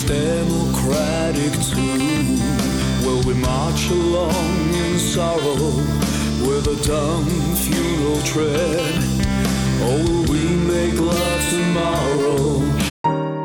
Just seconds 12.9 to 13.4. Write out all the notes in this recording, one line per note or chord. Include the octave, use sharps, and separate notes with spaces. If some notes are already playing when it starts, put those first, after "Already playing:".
D#3 G3 C#4 A#5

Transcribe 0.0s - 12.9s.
democratic too. will we march along in sorrow with a dumb funeral tread? Or will we make love tomorrow